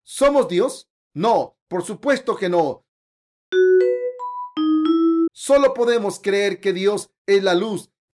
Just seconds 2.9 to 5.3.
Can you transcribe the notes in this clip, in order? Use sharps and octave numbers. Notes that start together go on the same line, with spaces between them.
F#4
B4
B5
D#4
E4